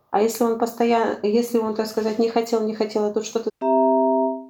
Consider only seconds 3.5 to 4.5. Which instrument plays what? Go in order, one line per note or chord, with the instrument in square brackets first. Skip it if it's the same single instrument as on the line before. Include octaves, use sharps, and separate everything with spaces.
[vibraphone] C4 G4 E5 A#5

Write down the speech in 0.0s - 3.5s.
А если он постоянно, если он, так сказать, не хотел, не хотел, а тут что-то